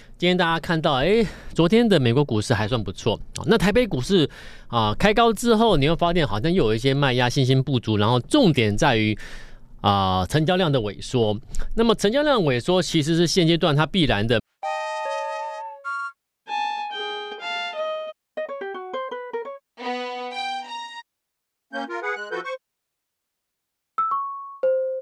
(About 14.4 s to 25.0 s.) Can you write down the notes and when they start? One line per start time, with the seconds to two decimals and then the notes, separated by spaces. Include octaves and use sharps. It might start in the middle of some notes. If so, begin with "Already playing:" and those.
14.63 D#5 G5 A5
15.05 C#5
15.85 C#6 F6
16.47 G#5 A5
16.91 G#4 G5
17.40 F5 A5
17.75 D#5
18.37 D#5
18.49 C#5
18.61 G4
18.74 F#4
18.93 C5
19.11 B4
19.33 A#4
19.45 C#5
19.81 B3
20.33 G5
20.68 A#5
21.73 A#3 C#4 G6
21.89 F4 A#4
22.02 G#4 B4 F#5
22.16 G#3 F#6
22.31 F3 F#4 A4 B4 G6
22.44 C5 C#6
23.98 E6
24.11 C#6
24.63 C5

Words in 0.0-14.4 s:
今天大家看到，哎，昨天的美国股市还算不错啊。那台北股市啊、开高之后，你会发现好像又有一些卖压，信心不足。然后重点在于啊、成交量的萎缩。那么成交量萎缩，其实是现阶段它必然的。